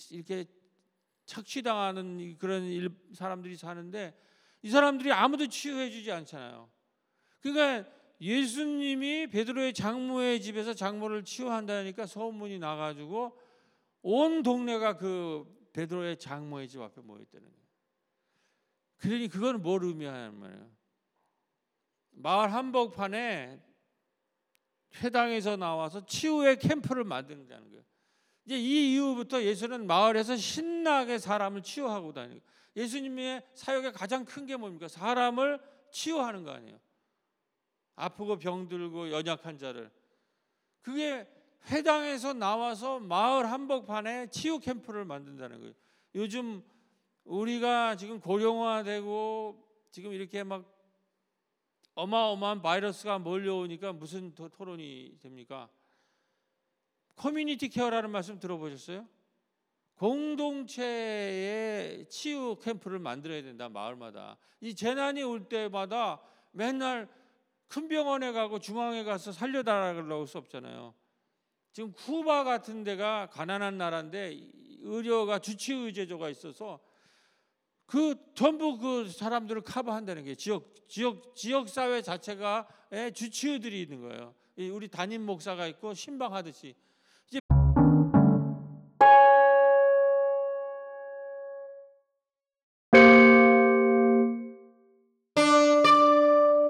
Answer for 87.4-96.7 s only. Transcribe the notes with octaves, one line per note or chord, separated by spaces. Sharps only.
C#2 C#3
D#3 B3 C#4 D4
D3 G3 A3 C#4
C#5 G#5
A#3 G4 C5 C#7
D4
D5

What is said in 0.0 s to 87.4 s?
이렇게 착취당하는 그런 일, 사람들이 사는데 이 사람들이 아무도 치유해 주지 않잖아요. 그러니까 예수님이 베드로의 장모의 집에서 장모를 치유한다니까 소문이 나 가지고 온 동네가 그 베드로의 장모의 집 앞에 모여 있다는 거예요. 그러니 그건 뭘 의미하냐는 말이에요. 마을 한복판에 회당에서 나와서 치유의 캠프를 만든다는 거예요. 이제 이 이후부터 예수는 마을에서 신나게 사람을 치유하고 다니고 예수님의 사역의 가장 큰게 뭡니까? 사람을 치유하는 거 아니에요. 아프고 병들고 연약한 자를 그게 회당에서 나와서 마을 한복판에 치유 캠프를 만든다는 거예요. 요즘 우리가 지금 고령화되고 지금 이렇게 막 어마어마한 바이러스가 몰려오니까 무슨 토론이 됩니까? community care라는 말씀 들어보셨어요? 공동체의 치유 캠프를 만들어야 된다 마을마다 이 재난이 올 때마다 맨날 큰 병원에 가고 중앙에 가서 살려달라고 수 없잖아요. 지금 쿠바 같은 데가 가난한 나라인데 의료가 주치의 제도가 있어서 그 전부 그 사람들을 커버한다는 게 지역 지역 지역 사회 자체가 주치의들이 있는 거예요. 우리 담임 목사가 있고 신방하듯이 이제